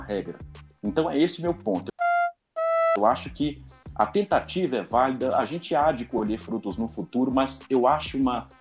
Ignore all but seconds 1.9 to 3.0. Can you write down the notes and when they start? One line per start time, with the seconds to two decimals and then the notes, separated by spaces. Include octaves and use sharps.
2.00 F5
2.58 E5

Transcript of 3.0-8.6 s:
Eu acho que a tentativa é válida, a gente há de colher frutos no futuro, mas eu acho uma